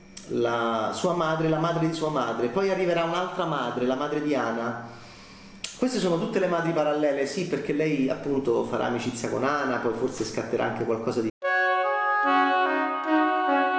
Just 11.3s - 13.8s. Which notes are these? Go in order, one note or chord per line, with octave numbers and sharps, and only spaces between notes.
F#4 C#5
G#4
C#4 F#4
F#4
D#4
D#4 F#4
C#4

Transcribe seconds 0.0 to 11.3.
la sua madre, la madre di sua madre, poi arriverà un'altra madre, la madre di Ana. Queste sono tutte le madri parallele, sì, perché lei appunto farà amicizia con Ana, poi forse scatterà anche qualcosa di